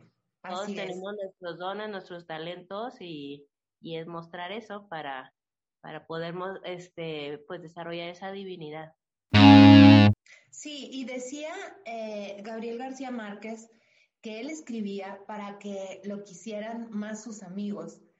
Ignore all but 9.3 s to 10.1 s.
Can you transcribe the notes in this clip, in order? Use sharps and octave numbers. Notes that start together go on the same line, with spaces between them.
G#2 C#4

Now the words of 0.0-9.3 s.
lo que Todos tenemos nuestros dones, nuestros talentos y, y es mostrar eso para, para poder este, pues, desarrollar esa divinidad.